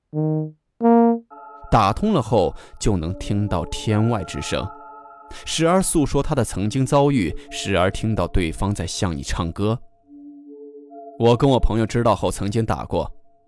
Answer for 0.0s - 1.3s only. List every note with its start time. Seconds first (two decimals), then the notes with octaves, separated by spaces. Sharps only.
0.14 D#3
0.82 A#3